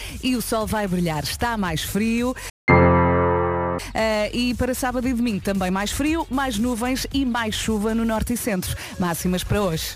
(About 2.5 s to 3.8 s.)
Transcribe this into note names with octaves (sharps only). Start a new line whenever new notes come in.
F2 C3 C7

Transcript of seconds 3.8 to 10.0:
eh, e para sábado e domingo também mais frio, mais nuvens e mais chuva no norte e centro. Máximas para hoje.